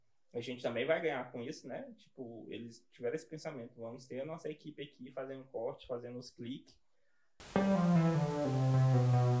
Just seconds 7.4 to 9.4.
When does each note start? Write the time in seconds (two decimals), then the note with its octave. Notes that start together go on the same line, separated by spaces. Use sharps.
7.56 G3
7.75 F3
7.95 E3
8.15 D3
8.45 C3
8.74 C3
8.93 B2
9.13 B2